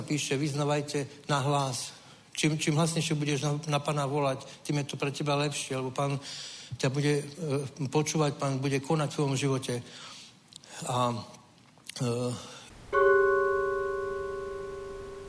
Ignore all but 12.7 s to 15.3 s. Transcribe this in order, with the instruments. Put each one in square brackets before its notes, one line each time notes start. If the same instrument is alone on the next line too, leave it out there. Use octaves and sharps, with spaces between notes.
[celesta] G4 G#4 C#5 C6 C#6 F#6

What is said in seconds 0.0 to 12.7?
píše, vyznavajte na hlas. Čím, čím hlasnejšie budeš na, na pána volať, tým je to pre teba lepšie, lebo pán ťa bude e, počúvať, pán bude konať v tvojom živote a, e,